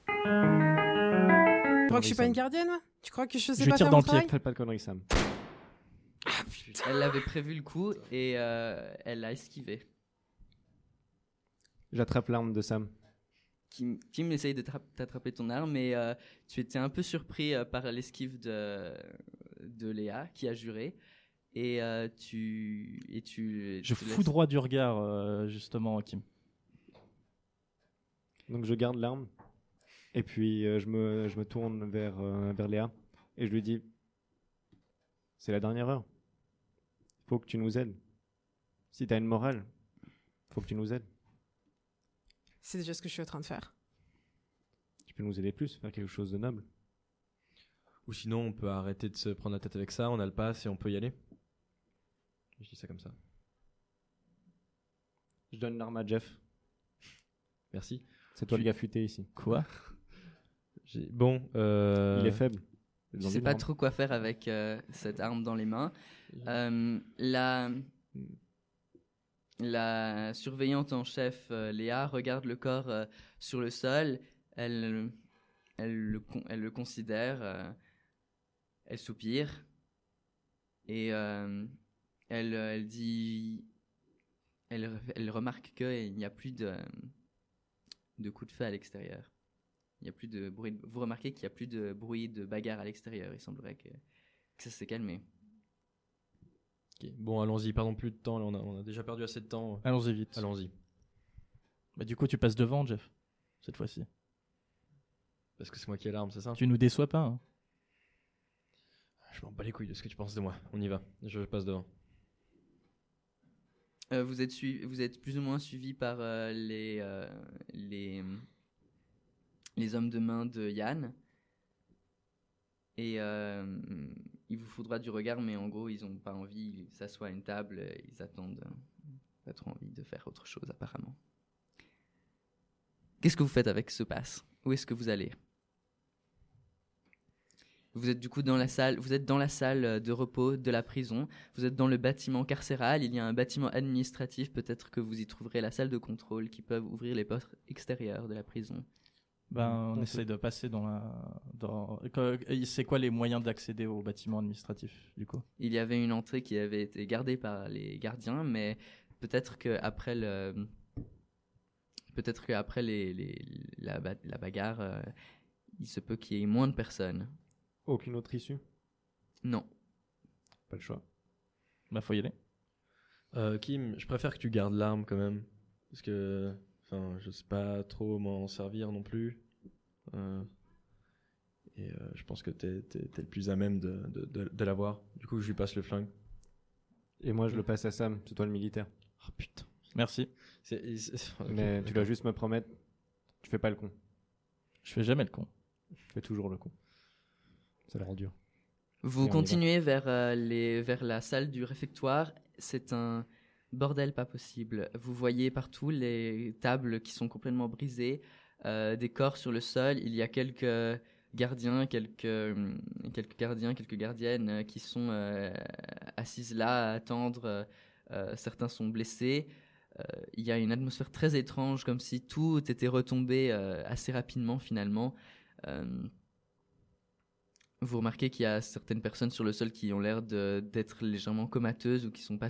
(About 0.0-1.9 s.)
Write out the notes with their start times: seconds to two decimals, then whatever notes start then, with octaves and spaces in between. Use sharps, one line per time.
0.09 G#4
0.25 G#3
0.43 D#3
0.60 D#4
0.78 G#4
0.95 G#3
1.12 F#3
1.29 E4
1.46 A4
1.64 C#4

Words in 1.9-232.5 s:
crois que je suis pas une gardienne moi? Tu crois que je sais Je pas tire faire dans mon le pied. travail? Sam. Faites pas de conneries, Sam. Elle avait prévu le coup et euh, elle l'a esquivé. J'attrape l'arme de Sam. Kim, Kim essaye de tra- t'attraper ton arme, mais euh, tu étais un peu surpris euh, par l'esquive de, de Léa, qui a juré. Et euh, tu. Et tu Je tu fous laisses- droit du regard, euh, justement, Kim. Donc je garde l'arme. Et puis euh, je, me, je me tourne vers, euh, vers Léa. Et je lui dis C'est la dernière heure. Faut que tu nous aides. Si t'as une morale, faut que tu nous aides. C'est déjà ce que je suis en train de faire. Tu peux nous aider plus, faire quelque chose de noble. Ou sinon, on peut arrêter de se prendre la tête avec ça, on a le pass et on peut y aller. Je dis ça comme ça. Je donne l'arme à Jeff. Merci. C'est toi Tu- le gars futé ici. Quoi Bon, euh... Il est faible. Je ont sais pas trop quoi faire avec euh, cette arme dans les mains. Euh, la, la surveillante en chef, euh, Léa, regarde le corps euh, sur le sol. Elle, elle, le, elle le considère. euh, elle soupire. Et elle, elle dit. Elle, elle remarque qu'il n'y a plus de, de coups de feu à l'extérieur. Il n'y a plus de bruit. Vous remarquez qu'il n'y a plus de bruit de bagarre à l'extérieur. Il semblerait que, que ça s'est calmé. Bon, allons-y, perdons plus de temps. là, on, a, on a déjà perdu assez de temps. Allons-y vite. Allons-y. Bah, du coup, tu passes devant, Jeff, cette fois-ci. Parce que c'est moi qui ai l'arme, c'est ça? Tu nous déçois pas. hein. Je m'en bats les couilles de ce que tu penses de moi. On y va. Je passe devant. Euh, vous, êtes sui- vous êtes plus ou moins suivi par euh, les, euh, les, les hommes de main de Yann. Et euh, il vous faudra du regard, mais en gros, ils n'ont pas envie. Ils s'assoient à une table, euh, ils attendent. euh, Pas trop envie de faire autre chose, apparemment. Qu'est-ce que vous faites avec ce passe Où est-ce que vous allez? Vous êtes du coup dans la salle. Vous êtes dans la salle de repos de la prison. Vous êtes dans le bâtiment carcéral, il y a un bâtiment administratif, peut-être que vous y trouverez la salle de contrôle qui peuvent ouvrir les portes extérieures de la prison. Ben, on On essaye de passer dans la. Dans... C'est quoi les moyens d'accéder au bâtiment administratif, du coup? Il y avait une entrée qui avait été gardée par les gardiens, mais peut-être que après le peut-être que après les, les- la, ba- la bagarre, euh, il se peut qu'il y ait moins de personnes. Aucune autre issue? Non. Pas le choix. Bah, faut y aller. Euh, Kim, je préfère que tu gardes l'arme quand même. Parce que. Enfin, je sais pas trop m'en servir non plus. Euh, et euh, je pense que t'es t'es- t'es le plus à même de, de, de, de l'avoir. Du coup, je lui passe le flingue. Et moi, je le passe à Sam, c'est toi le militaire. Oh putain. Merci. C'est- c'est- ok, Mais tu dois juste me promettre, tu fais pas le con. Je fais jamais le con. Tu fais toujours le con. Ça le rend dur. Vous continuez vers, euh, les, vers la salle du réfectoire. C'est un bordel pas possible. Vous voyez partout les tables qui sont complètement brisées, euh, des corps sur le sol. Il y a quelques gardiens, quelques, hum, quelques gardiens, quelques gardiennes euh, qui sont euh, assises là à attendre. certains sont blessés. Il y a une atmosphère très étrange, comme si tout était retombé assez rapidement finalement. Vous remarquez qu'il y a certaines personnes sur le sol qui ont l'air d'être légèrement comateuses ou qui sont pas